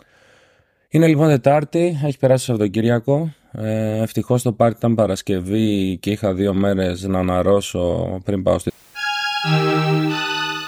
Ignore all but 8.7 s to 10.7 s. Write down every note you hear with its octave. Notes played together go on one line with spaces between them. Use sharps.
G#5 F6 G#6
D#3 G4 E6
A5 D#6 F#6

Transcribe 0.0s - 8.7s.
Είναι λοιπόν Τετάρτη, έχει περάσει το Σαββατοκύριακο. Ε, Ευτυχώς το πάρτι ήταν Παρασκευή και είχα δύο μέρες να αναρρώσω πριν πάω στη